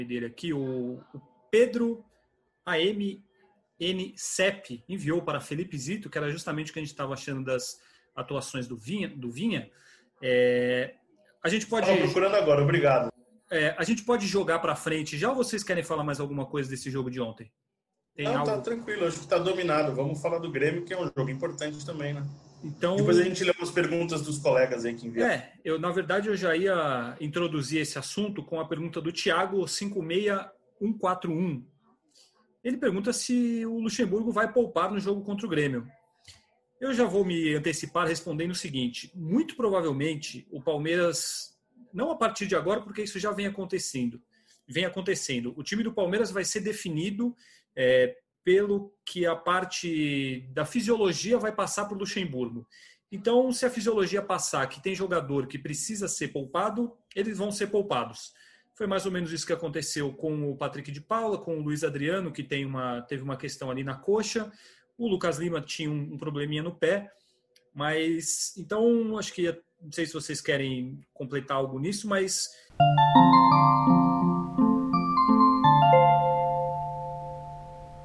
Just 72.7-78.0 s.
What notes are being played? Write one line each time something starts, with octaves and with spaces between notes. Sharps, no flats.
D3 F5
A5
F3 C4 A#5
C6
D3 D6
F3 C4
F3
A3 C4
F3 D6
C6
A3 C4
C6
D3 A5
F5
C5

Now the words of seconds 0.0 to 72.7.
dele aqui, o, o Pedro AM NCEP enviou para Felipe Zito, que era justamente o que a gente estava achando das atuações do Vinha. Do Vinha. É, a gente pode. Estava procurando agora, obrigado. É, a gente pode jogar para frente já ou vocês querem falar mais alguma coisa desse jogo de ontem? Tem Não, tá algo... tá tranquilo, acho que está dominado. Vamos falar do Grêmio, que é um jogo importante também, né? Então, Depois a gente lê umas perguntas dos colegas aí que enviaram. É, eu, na verdade eu já ia introduzir esse assunto com a pergunta do Thiago 56141. Ele pergunta se o Luxemburgo vai poupar no jogo contra o Grêmio. Eu já vou me antecipar respondendo o seguinte: muito provavelmente o Palmeiras, não a partir de agora, porque isso já vem acontecendo, vem acontecendo. O time do Palmeiras vai ser definido é, pelo que a parte da fisiologia vai passar para o Luxemburgo. Então, se a fisiologia passar que tem jogador que precisa ser poupado, eles vão ser poupados. Foi mais ou menos isso que aconteceu com o Patrick de Paula, com o Luiz Adriano, que tem uma, teve uma questão ali na coxa. O Lucas Lima tinha um, um probleminha no pé. Mas, então, acho que, não sei se vocês querem completar algo nisso, mas